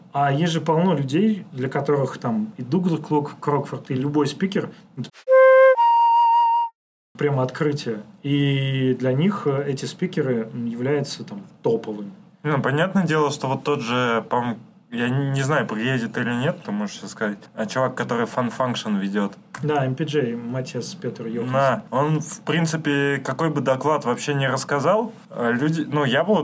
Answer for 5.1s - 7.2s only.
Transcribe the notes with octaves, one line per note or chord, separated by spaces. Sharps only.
C5
A#5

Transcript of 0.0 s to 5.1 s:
А есть же полно людей, для которых там и Клок, Крокфорд, и любой спикер, это